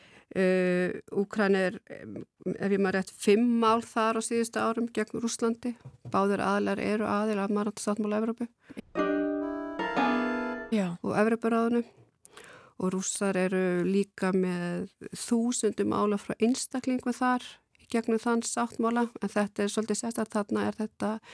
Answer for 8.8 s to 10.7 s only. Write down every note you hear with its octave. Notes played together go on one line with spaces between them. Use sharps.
D4 G4 D#5
E4
E4 A#4 F5 A5
B3 D4 G#4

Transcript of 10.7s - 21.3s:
og Evrópuráðinu. Og rússar eru líka með þúsundum ála frá einstaklingu þar gegnum þann sáttmála en þetta er svolítið sérst að þarna er þetta